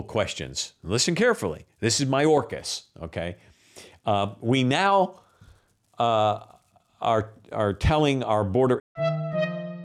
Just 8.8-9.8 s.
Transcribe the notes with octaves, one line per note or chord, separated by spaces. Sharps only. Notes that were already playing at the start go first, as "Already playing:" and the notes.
D#3 E5
F3 D#5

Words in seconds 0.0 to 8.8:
questions. Listen carefully. This is Mayorkas, okay? Uh, we now uh, are, are telling our border